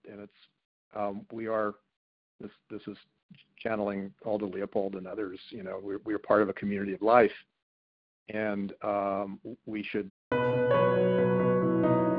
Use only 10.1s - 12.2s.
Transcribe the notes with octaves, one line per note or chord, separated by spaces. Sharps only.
B2 B4
B2
C#5
F#3 B4
F#3
B2 B4
B2 B4
B2 E4
B2 D#4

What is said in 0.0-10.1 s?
and it's um, we are this this is channeling Aldo Leopold and others. You know, we're we're part of a community of life, and um, we should